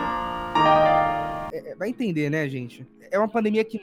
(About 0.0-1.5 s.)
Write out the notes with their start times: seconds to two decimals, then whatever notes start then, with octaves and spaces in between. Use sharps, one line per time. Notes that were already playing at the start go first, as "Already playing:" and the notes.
Already playing: F3 A#3 D4 A#5
0.55 D#3 A#3 D#4 A#5 D6
0.65 D#5 G5
0.75 D#5 G5
0.85 D5 F5